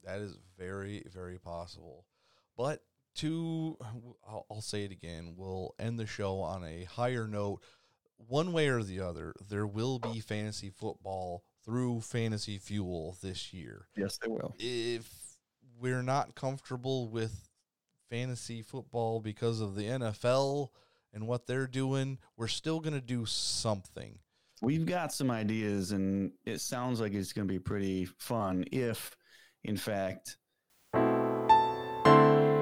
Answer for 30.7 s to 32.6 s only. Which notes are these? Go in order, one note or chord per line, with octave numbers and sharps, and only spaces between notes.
B2 A3 C4 E4
A5
D3 A3 C4 E4 C6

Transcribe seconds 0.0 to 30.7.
That is very, very possible. But to, I'll, I'll say it again, we'll end the show on a higher note. One way or the other, there will be fantasy football through Fantasy Fuel this year. Yes, they will. If we're not comfortable with fantasy football because of the NFL and what they're doing, we're still going to do something. We've got some ideas, and it sounds like it's going to be pretty fun if, in fact,